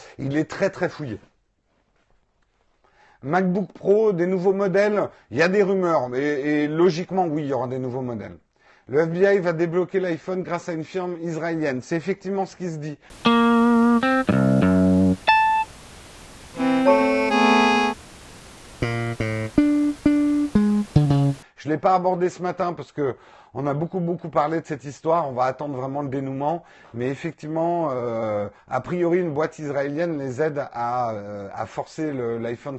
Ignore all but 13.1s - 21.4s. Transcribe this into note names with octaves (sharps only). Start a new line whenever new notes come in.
A#3
C4
C2 G2
F#2
A5
E3 C4
A3 C#5 A5 C#6
A3 B3 G#4
A#2
A2
D4
D4
G#3
D3
C#3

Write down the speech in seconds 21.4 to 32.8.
Je l'ai pas abordé ce matin parce que on a beaucoup beaucoup parlé de cette histoire. On va attendre vraiment le dénouement. Mais effectivement, euh, a priori, une boîte israélienne les aide à, euh, à forcer l'iPhone